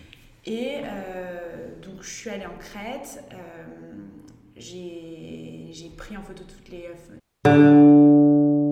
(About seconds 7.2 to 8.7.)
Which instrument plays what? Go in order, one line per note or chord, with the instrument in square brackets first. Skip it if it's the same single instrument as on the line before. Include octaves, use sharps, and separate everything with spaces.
[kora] D3